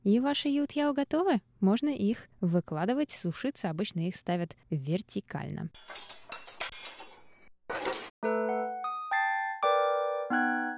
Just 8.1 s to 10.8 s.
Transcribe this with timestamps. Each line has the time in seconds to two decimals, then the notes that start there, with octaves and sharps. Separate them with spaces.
8.23 A3 A4 B4
8.49 F#5
8.84 D#6
9.11 G5 A5 A6 C7
9.63 A#4 B4 D5 G5 D6
10.30 B3 D#4 G5 F#6 G#6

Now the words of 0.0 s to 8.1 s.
И ваши ютьяо готовы. Можно их выкладывать, сушиться. Обычно их ставят вертикально.